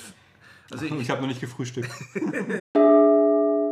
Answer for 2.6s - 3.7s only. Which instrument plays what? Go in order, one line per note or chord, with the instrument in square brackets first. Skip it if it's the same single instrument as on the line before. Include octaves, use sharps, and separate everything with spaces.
[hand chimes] D4 G#4 E5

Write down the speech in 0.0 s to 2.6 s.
Also ich, Ich habe noch nicht gefrühstückt.